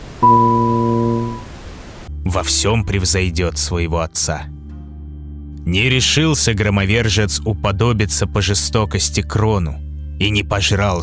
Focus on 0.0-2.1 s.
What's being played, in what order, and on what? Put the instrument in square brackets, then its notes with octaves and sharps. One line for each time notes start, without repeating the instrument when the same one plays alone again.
[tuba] A#2 [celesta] B5